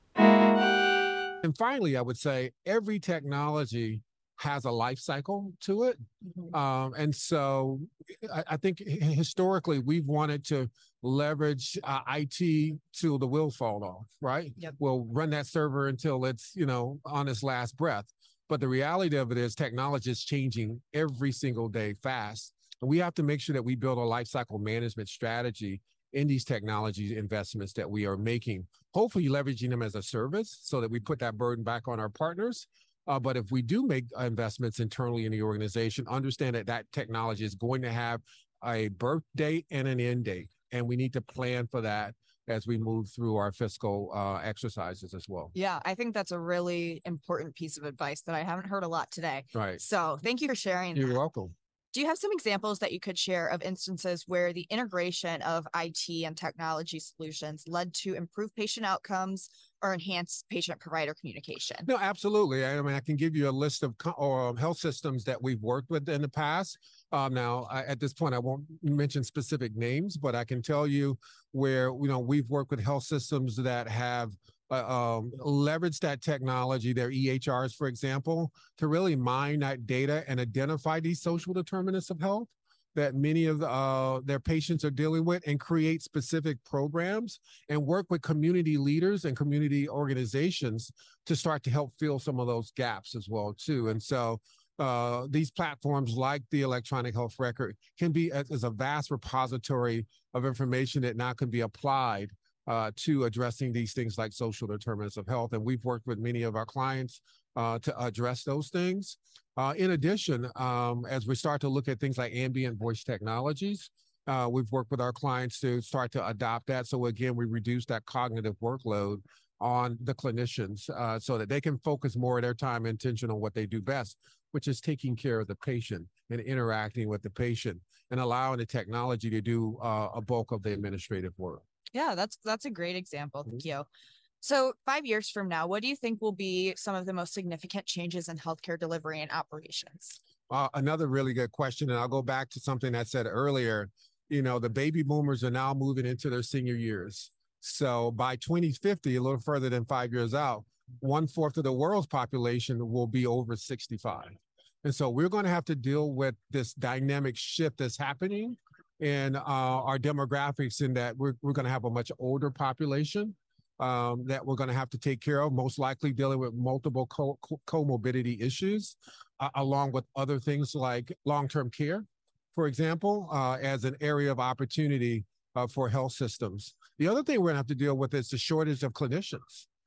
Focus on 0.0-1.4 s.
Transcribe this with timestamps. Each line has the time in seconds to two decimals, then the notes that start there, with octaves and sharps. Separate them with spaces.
0.17 G#3 A#3 E4 F#4 A#4
0.56 G4 F#5